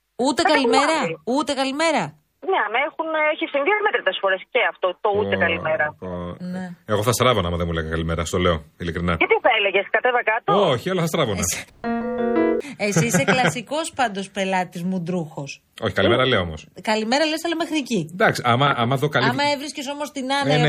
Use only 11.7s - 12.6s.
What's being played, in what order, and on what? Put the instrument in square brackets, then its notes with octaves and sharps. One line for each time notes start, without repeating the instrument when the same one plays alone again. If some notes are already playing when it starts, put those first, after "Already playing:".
[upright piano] A#3 [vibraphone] A#4
[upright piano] A#3 [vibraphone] B4
[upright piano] A#3 [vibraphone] F#4
[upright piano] E4 [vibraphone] G#4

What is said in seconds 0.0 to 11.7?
Ούτε θα καλημέρα. καταλάβει. Ούτε καλημέρα. Ναι, με έχουν, έχει συμβεί αμέτρητε φορές και αυτό, το ούτε Ω, καλημέρα. ω. Ναι. Εγώ θα στράβωνα άμα δεν μου λέγανε καλημέρα, στο λέω ειλικρινά. Και τι θα έλεγες, κατέβα κάτω; Όχι, αλλά θα στράβωνα.